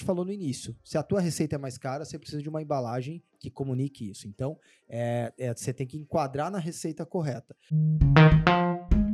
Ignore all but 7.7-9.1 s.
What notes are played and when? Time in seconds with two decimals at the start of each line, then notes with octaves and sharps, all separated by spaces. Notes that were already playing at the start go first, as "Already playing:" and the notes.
Already playing: D#3
8.01 C#3
8.16 D#3
8.32 D#3
8.47 F3
8.91 G#3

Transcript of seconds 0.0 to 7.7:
falou no início. Se a tua receita é mais cara, você precisa de uma embalagem que comunique isso. Então é, é, você tem que enquadrar na receita correta.